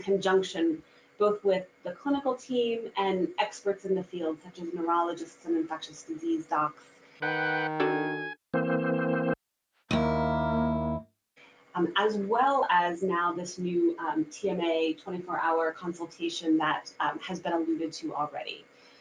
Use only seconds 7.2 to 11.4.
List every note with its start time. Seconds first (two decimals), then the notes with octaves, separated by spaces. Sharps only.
7.22 D#3 B4 F#5 G5
7.80 D4 F#4 A4 G#5
8.54 E3 A#3 C4 C5
9.91 D#2 A#3 E4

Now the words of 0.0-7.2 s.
conjunction both with the clinical team and experts in the field, such as neurologists and infectious disease docs,